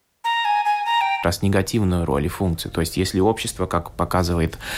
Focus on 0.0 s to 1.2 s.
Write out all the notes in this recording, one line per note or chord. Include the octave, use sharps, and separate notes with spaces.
A#5
G#5
G#5
A#5
G5